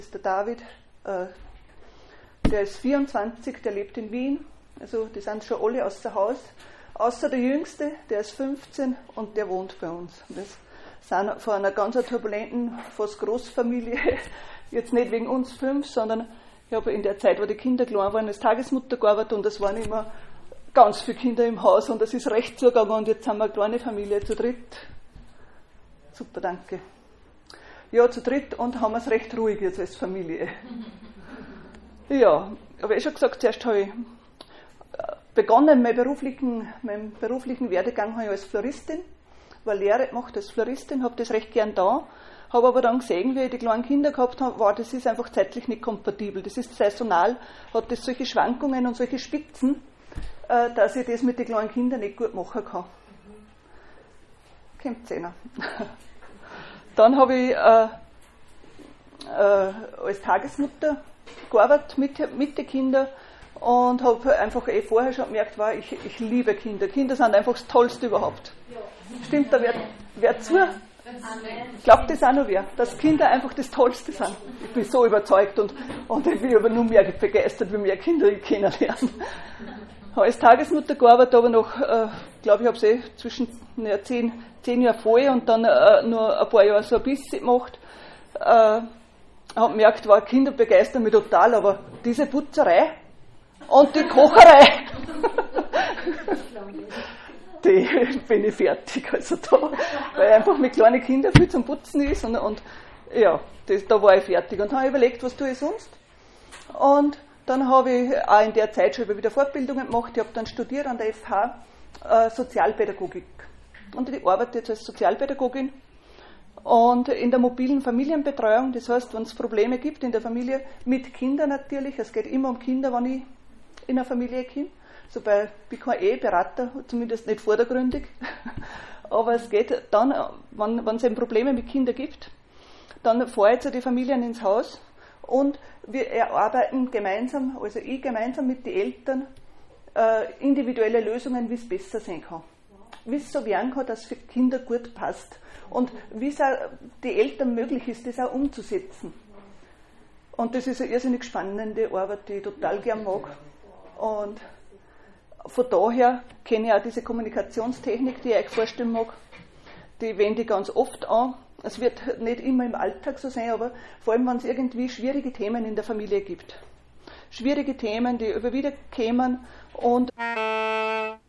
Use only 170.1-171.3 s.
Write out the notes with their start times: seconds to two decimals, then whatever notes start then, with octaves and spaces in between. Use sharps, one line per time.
170.19 A#3
170.36 A3